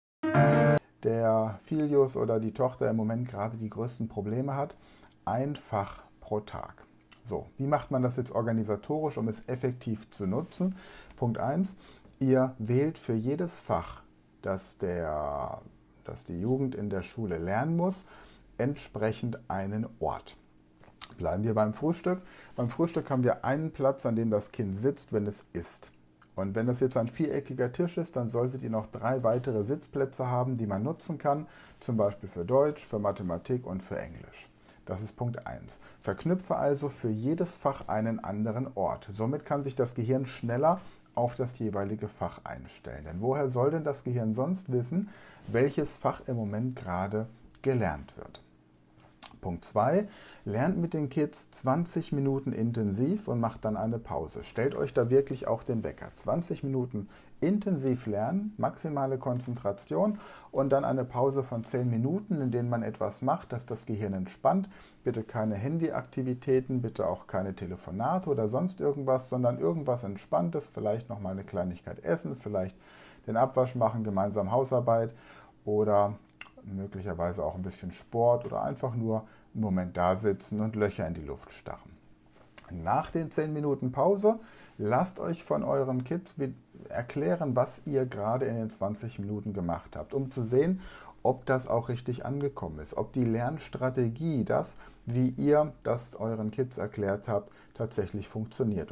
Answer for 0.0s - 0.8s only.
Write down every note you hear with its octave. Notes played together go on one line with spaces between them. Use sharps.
D#4
D2 D4 F4
A#3 D4
D3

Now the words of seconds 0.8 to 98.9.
der Filius oder die Tochter im Moment gerade die größten Probleme hat, ein Fach pro Tag. So, wie macht man das jetzt organisatorisch, um es effektiv zu nutzen? Punkt 1, ihr wählt für jedes Fach, das, der, das die Jugend in der Schule lernen muss, entsprechend einen Ort. Bleiben wir beim Frühstück. Beim Frühstück haben wir einen Platz, an dem das Kind sitzt, wenn es isst. Und wenn das jetzt ein viereckiger Tisch ist, dann solltet ihr noch drei weitere Sitzplätze haben, die man nutzen kann, zum Beispiel für Deutsch, für Mathematik und für Englisch. Das ist Punkt 1. Verknüpfe also für jedes Fach einen anderen Ort. Somit kann sich das Gehirn schneller auf das jeweilige Fach einstellen. Denn woher soll denn das Gehirn sonst wissen, welches Fach im Moment gerade gelernt wird? Punkt 2. Lernt mit den Kids 20 Minuten intensiv und macht dann eine Pause. Stellt euch da wirklich auch den Wecker. 20 Minuten intensiv lernen, maximale Konzentration und dann eine Pause von 10 Minuten, in denen man etwas macht, dass das Gehirn entspannt. Bitte keine Handyaktivitäten, bitte auch keine Telefonate oder sonst irgendwas, sondern irgendwas Entspanntes, vielleicht noch mal eine Kleinigkeit essen, vielleicht den Abwasch machen, gemeinsam Hausarbeit oder möglicherweise auch ein bisschen Sport oder einfach nur einen Moment da sitzen und Löcher in die Luft starren. Nach den 10 Minuten Pause lasst euch von euren Kids erklären, was ihr gerade in den 20 Minuten gemacht habt, um zu sehen, ob das auch richtig angekommen ist, ob die Lernstrategie, das, wie ihr das euren Kids erklärt habt, tatsächlich funktioniert.